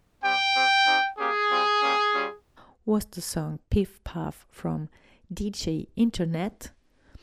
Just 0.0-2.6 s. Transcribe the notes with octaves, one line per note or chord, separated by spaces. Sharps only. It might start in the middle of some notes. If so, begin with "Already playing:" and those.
G3 C4 G4 G5
C4 G4
C4 D#4 G4
A#3 C#4 G4 G#4
G3 C4 F4
G3 A#3 C#4 G4
G3 C#4 F4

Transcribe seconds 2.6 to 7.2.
was the song Piff Puff from Deejayinternet,